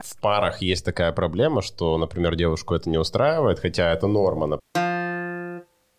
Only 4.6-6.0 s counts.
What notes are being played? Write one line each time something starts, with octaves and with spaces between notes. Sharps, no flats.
F3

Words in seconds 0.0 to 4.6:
В парах есть такая проблема, что, например, девушку это не устраивает, хотя это норма.